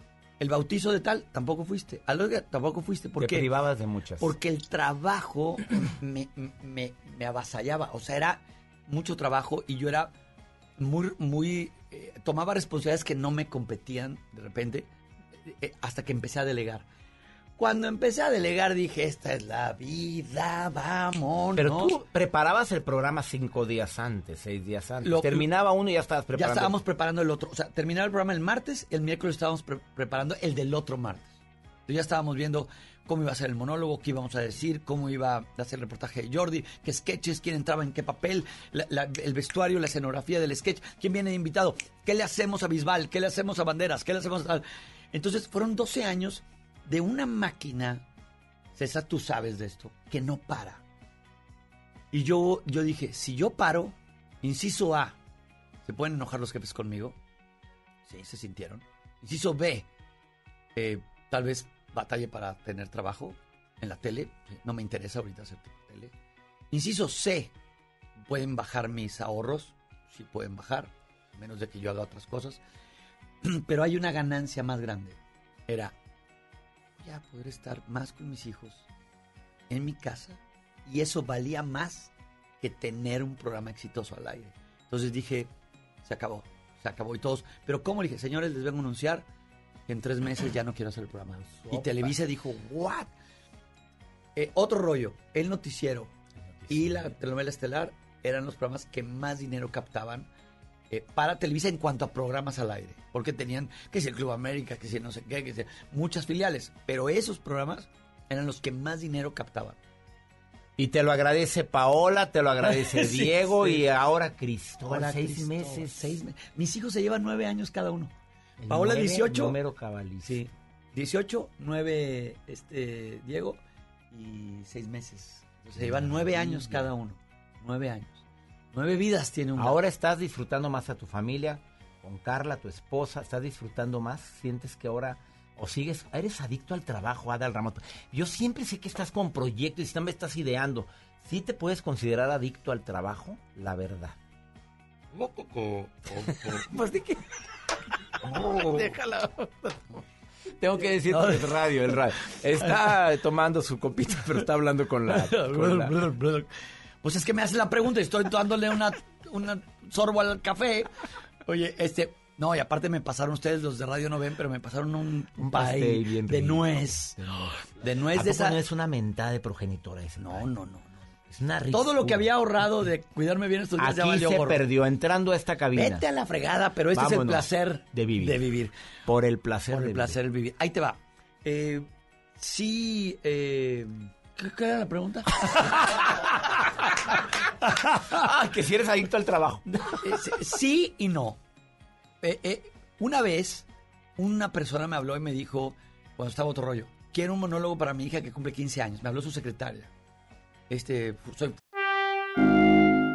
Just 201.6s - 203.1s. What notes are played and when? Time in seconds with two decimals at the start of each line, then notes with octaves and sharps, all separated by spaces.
201.76 G4
202.36 G#1 F5